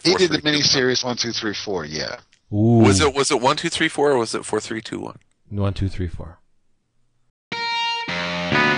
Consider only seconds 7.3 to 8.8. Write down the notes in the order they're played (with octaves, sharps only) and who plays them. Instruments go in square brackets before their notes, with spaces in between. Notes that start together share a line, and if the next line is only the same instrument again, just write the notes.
[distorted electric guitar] A#4
F2
[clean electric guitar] D2 B3 [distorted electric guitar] A#2 C4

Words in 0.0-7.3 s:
He did the three, two, miniseries one, two, three, four. Yeah. Ooh. Was it was it one two three four or was it four three two one? One, two, three, four.